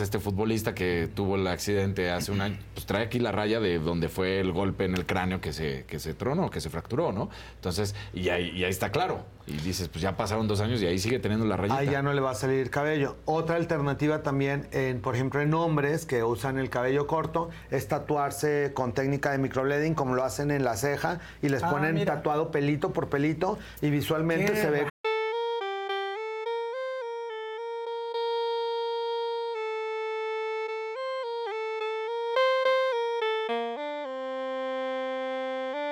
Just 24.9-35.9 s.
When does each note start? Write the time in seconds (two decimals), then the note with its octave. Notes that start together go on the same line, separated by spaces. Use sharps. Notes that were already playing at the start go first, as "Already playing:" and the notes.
25.04 A4
25.33 A#4
25.61 G4
25.89 G4
26.16 A4
26.46 A#4
26.73 C5
27.02 A#4
27.30 A4
27.58 A#4
27.86 A#4
28.14 A#4
29.54 A4
30.68 A4
30.96 C5
31.24 A#4
31.47 G4
31.52 A4
31.80 A4
32.08 A#4
32.36 C5
32.65 C5
32.92 A#4
33.21 A4
33.49 A#3
33.77 D4
34.05 C4
35.74 D4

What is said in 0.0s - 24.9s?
este futbolista que tuvo el accidente hace un año, pues trae aquí la raya de donde fue el golpe en el cráneo que se, que se tronó, que se fracturó, ¿no? Entonces, y ahí, y ahí está claro. Y dices, pues ya pasaron dos años y ahí sigue teniendo la rayita. Ahí ya no le va a salir cabello. Otra alternativa también, en, por ejemplo, en hombres que usan el cabello corto, es tatuarse con técnica de microblading, como lo hacen en la ceja, y les Ah, ponen mira. tatuado pelito por pelito, y visualmente Qué se ve raro.